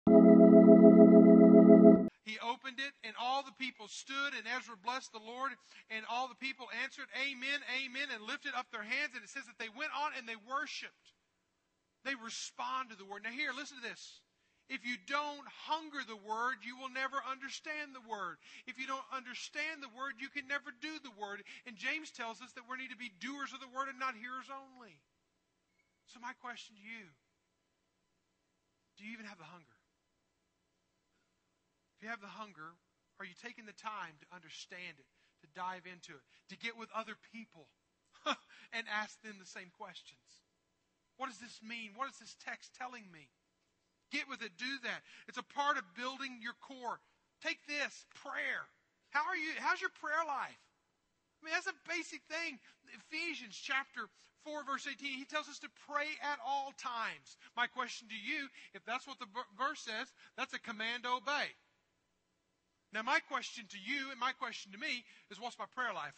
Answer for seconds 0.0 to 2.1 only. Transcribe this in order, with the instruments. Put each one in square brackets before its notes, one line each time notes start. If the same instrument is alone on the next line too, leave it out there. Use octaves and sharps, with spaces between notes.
[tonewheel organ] F#3 A3 C4 E4 G#4 E5